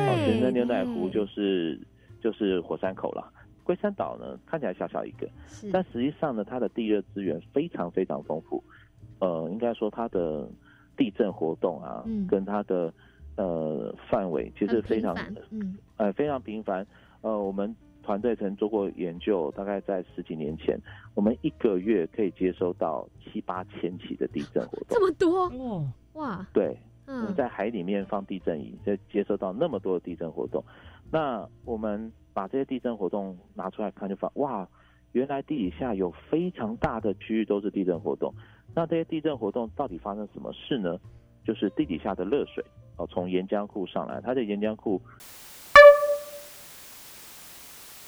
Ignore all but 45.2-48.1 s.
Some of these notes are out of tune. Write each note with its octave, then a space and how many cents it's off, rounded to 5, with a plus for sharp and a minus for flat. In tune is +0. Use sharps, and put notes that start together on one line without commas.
D5 -20